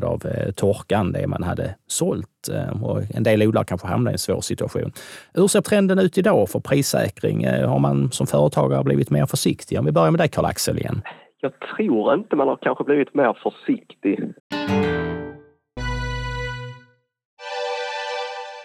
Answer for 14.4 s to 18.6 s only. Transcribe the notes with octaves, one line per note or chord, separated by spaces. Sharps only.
G#3 D4
G2 A#2 D3 G#4
E2 G4
G#1 B2 B4 F#6 B6
B4 D5 G5 A5